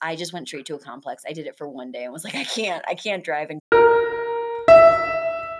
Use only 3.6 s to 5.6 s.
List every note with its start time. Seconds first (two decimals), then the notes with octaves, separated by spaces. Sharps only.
3.72 A#4
4.68 E5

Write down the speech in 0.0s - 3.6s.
I just went straight to a complex. I did it for one day and was like, I can't, I can't drive and